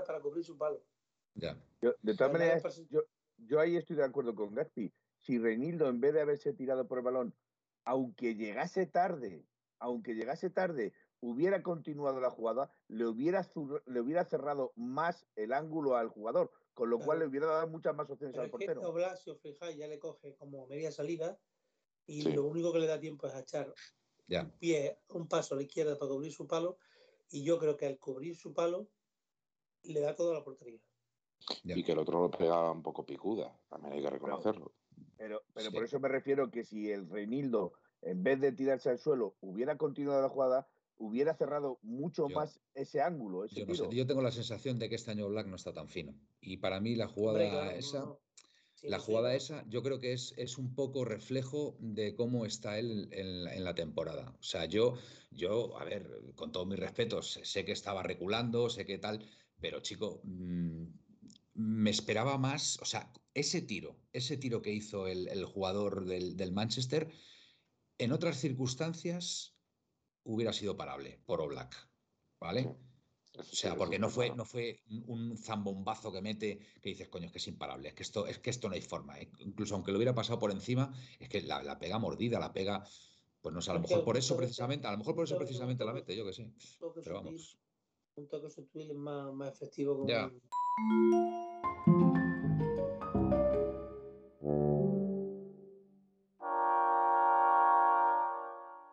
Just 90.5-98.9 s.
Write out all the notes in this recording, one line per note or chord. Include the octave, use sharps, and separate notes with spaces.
B5
A3
F4
F5
C6
F3
C4
A6
G#1
A#4
C#5
D#6
C2
D5
G#4
D2
G3
D4 F4 A#4 C#5 G5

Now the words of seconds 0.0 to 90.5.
para cubrir su palo. Ya. Yo, de todas maneras, yo, yo ahí estoy de acuerdo con Gaspi. Si Reinildo, en vez de haberse tirado por el balón, aunque llegase tarde, aunque llegase tarde, hubiera continuado la jugada, le hubiera, zur- le hubiera cerrado más el ángulo al jugador, con lo cual le hubiera dado muchas más opciones Pero al portero. Oblak, si os fijáis, ya le coge como media salida y Sí. lo único que le da tiempo es echar Ya. un pie, un paso a la izquierda para cubrir su palo y yo creo que al cubrir su palo le da todo a la portería. Ya. Y que el otro lo pegaba un poco picuda, también hay que reconocerlo. Pero, pero Sí. por eso me refiero que si el Reinildo, en vez de tirarse al suelo, hubiera continuado la jugada, hubiera cerrado mucho Yo- más ese ángulo, ese Yo no sé, yo tengo la sensación de que este año Black no está tan fino. Y para mí la jugada Hombre, claro, no, esa. no. Sí, La jugada yo- esa yo creo que es, es un poco reflejo de cómo está él en, la- en la temporada. O sea, yo, yo, a ver, con todos mis respetos, sé que estaba reculando, sé que tal, pero chico, mm, me esperaba más, o sea, ese tiro, ese tiro que hizo el, jugador del, Manchester, en otras circunstancias hubiera sido parable por Oblak, ¿vale? O sea, porque no fue, no fue un zambombazo que mete que dices, coño, es que es imparable, es que esto, es que esto no hay forma. ¿eh? Incluso aunque lo hubiera pasado por encima, es que la, pega mordida, la pega, pues no sé, a lo mejor por eso precisamente, a lo mejor por eso precisamente la mete, yo que sé. Pero vamos. Un toque sutil es más, más efectivo con, ya.